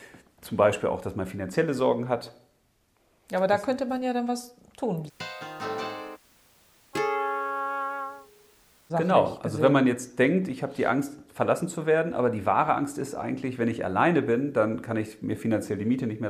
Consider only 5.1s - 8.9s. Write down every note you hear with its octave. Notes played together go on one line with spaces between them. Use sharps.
B4 C5 D#5 F5 F#5 A5
D#3 F4
A2 G3 A3 C4 D#4
G#3 D#4 A4 C5 D5 F#5
C#4 G#4 A4